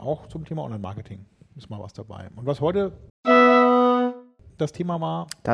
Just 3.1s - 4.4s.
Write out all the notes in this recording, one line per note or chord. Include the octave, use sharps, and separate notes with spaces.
B3 E5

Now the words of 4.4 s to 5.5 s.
das Thema war, Da